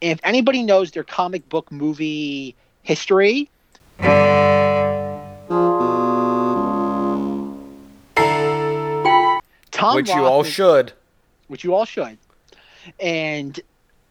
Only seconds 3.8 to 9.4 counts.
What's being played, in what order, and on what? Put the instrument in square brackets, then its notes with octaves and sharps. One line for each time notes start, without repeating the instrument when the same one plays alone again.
[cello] G2 D3
[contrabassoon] F3 [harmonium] D4 F4 G#4
[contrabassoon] B2
C#2
[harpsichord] D3 E4 [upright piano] A4 A#5 C7
[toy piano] F4 G5 [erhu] B5